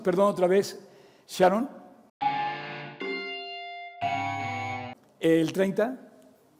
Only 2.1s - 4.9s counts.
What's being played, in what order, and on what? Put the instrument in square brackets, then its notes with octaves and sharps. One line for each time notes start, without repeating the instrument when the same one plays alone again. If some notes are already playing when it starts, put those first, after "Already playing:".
[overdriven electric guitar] D3 F4 [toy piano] G#5
[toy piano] G4 [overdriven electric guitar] F5
[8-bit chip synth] G#2 G5 C#7 [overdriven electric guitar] C#3 [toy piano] F5
[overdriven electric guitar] B2